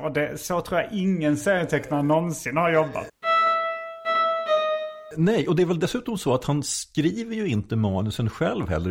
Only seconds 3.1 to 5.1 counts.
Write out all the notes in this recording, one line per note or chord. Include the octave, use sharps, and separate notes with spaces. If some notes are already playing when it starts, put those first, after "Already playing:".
E5
E5
D#5